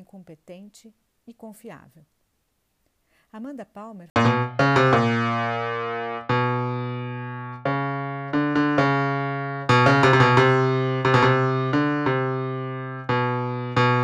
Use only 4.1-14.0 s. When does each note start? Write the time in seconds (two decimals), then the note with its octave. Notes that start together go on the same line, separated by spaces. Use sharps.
4.16 A#2
4.25 B2
4.59 C#3
4.76 C3
4.93 A#2
6.29 B2
7.65 C#3
8.33 D3
8.55 D3
8.78 C#3
9.69 B2
9.86 C#3
10.03 C3
10.13 C3
10.20 B2
10.37 C3
11.05 C3
11.14 B2
11.22 C3
11.73 D3
12.06 C3
13.09 B2
13.77 B2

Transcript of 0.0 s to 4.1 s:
competente e confiável. Amanda Palmer